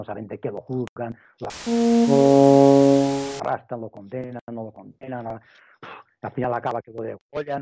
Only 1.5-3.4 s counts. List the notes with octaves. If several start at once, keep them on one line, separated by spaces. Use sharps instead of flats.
A#3
C#3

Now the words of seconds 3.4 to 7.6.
arrastran, lo condenan, no lo condenan. al final acaba que lo degollan,